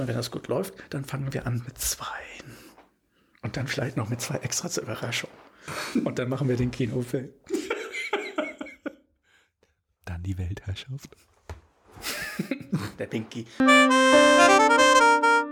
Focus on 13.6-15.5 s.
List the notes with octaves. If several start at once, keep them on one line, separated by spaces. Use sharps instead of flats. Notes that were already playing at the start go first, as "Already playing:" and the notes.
Already playing: C4
D5
C5
D4
F4
G4
A4
A#4
D4 C5
C5
A#4
A#4